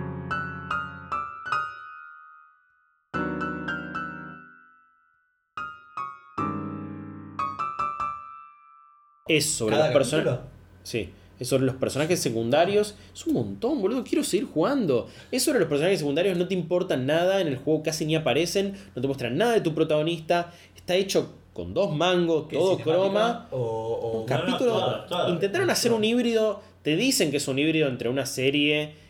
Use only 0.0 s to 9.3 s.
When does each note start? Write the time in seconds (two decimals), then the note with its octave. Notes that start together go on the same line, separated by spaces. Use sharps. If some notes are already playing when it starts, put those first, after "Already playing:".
Already playing: F2 C#3 F#3
0.31 E6 F#6
0.71 D#6 F6
1.12 D6 E6
1.46 F#6
1.52 D#6 F6
3.14 D#2 D#3 F#3 B3 D4 E6 F#6
3.41 E6 F#6
3.68 F6 G6
3.95 E6 F#6
5.57 D#6 F6
5.97 C#6 D#6
6.38 G2 D#3 G#3 C#4 D6 E6
7.39 C#6 D#6
7.59 D6 E6
7.79 D6 E6
8.00 D6 E6